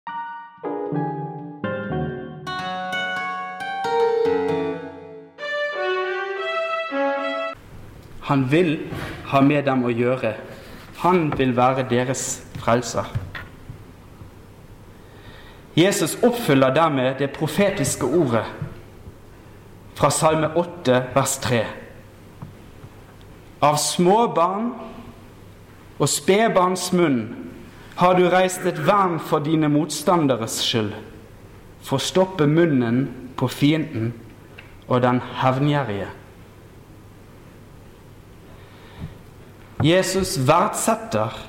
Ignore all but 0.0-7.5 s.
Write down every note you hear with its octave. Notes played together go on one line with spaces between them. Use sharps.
A#5 D6 F#6
D4 F4 G#4 A#4 B4
D3 E3 G4 G#5
G#2 G3 C5 F6 G6 A6
D#2 C#3 F#4 G6
F#4
F#3
F#5
C#5
G5
A#4
A4
F#2
E3
D5
F#4
G4
E5
C#4
E5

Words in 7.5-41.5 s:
Han vil ha med dem å gjøre. Han vil være deres frelser. Jesus oppfyller dermed det profetiske ordet fra Salme 8, vers 3. Av småbarn og spedbarns munn har du reist et vern for dine motstanderes skyld for å stoppe munnen på fienden og den hevngjerrige. Jesus verdsetter